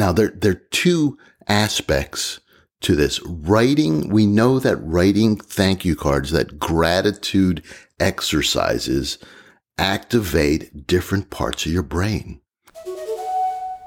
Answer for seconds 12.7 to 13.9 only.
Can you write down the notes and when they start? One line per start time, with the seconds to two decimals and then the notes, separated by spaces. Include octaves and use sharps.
12.75 E5
12.86 F#4
12.96 D#5
13.07 A4
13.17 F#5